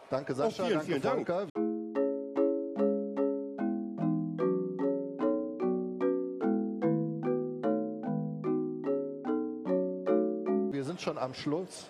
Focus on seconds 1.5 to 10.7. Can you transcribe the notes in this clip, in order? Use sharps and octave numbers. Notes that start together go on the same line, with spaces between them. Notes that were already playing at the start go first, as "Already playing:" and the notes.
A3 E4 G#4
C#4 G#4 C#5
C#4 E4 G#4 C#5
G#3 C#4 G#4 C#5
C#4 G#4 C#5
G#3 B3 E4
E3 G#3 B3 D#4
F#3 C#4 F#4 B4
C#4 G#4 C#5
B3 D#4 A4 C#5
F#3 B3 F#4
C#4 F#4 B4
G#3 B3 E4 A4
D#3 A3 E4 B4
B3 F#4 B4
A3 D#4 A4 C#5
D#3 G#3 B3
B3 D#4 F#4
C#4 G#4 C#5
B3 D#4 A4
F#3 C#4 F#4 C#5
A3 D#4 F#4 A4 C#5
G#3 C#4 F#4